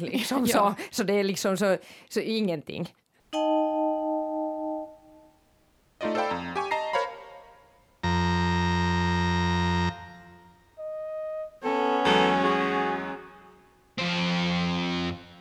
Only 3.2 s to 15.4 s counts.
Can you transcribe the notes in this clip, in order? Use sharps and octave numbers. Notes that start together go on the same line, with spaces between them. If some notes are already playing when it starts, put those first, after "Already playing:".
D#4 D#5 G5 A5
A3 D#4 F4 D5 D#5
A4 C5 D5 F5 G5 B5
F2 A#5
G4 G#5 C#6
D#5 A5 A#5 A#6 C7
A#4 C5 C#5 F5 A#5 B5
F2 A#5
D#5
B3 C#4 A4
E2 F#3 G#3 A4
F#4 G#4
F2 C4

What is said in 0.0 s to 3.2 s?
Liksom, ja. så, så det är liksom så, så ingenting.